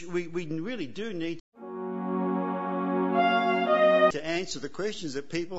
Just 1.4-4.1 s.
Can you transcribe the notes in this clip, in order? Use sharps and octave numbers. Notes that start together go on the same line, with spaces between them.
F#3 A#3 C#4
F5
F#3 C4 D#5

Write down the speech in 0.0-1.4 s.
we, we really do need